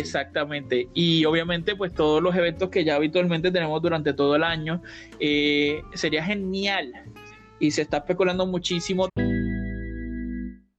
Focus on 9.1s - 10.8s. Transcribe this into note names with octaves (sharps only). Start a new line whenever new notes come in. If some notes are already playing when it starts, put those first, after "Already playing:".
A1 G3 B3 E4 G#6 B6